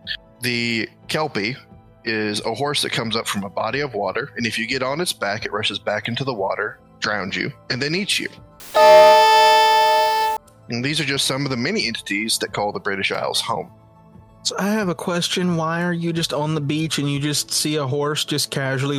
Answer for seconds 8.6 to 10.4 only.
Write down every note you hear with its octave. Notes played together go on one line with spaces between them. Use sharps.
A4 D#5